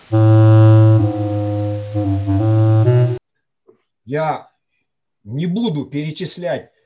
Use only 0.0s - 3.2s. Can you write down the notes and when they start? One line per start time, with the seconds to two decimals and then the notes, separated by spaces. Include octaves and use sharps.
0.13 A2
0.99 G2
1.03 G#2
1.94 G#2
2.05 G2
2.27 G2
2.40 A2
2.85 B2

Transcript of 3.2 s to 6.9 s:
Я не буду перечислять